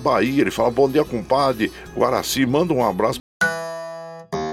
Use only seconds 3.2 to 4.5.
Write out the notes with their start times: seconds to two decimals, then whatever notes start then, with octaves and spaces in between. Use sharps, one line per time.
3.41 E3 F#6
4.33 D#2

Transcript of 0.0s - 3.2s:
Bahia. Ele fala: Bom dia, compadre Guaraci. Manda um abraço